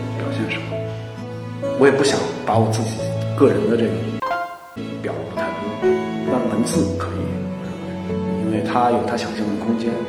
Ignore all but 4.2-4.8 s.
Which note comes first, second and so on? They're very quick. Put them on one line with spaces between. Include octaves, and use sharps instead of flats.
C5 C6 F5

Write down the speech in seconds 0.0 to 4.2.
表现什么，我也不想把我自己个人的这个